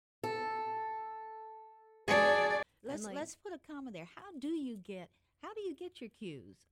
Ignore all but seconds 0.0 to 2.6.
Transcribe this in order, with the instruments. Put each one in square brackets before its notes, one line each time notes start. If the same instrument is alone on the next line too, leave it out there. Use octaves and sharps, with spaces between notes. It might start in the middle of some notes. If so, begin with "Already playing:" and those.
[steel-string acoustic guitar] A4
[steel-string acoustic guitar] D4 F#4 G#4 [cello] D5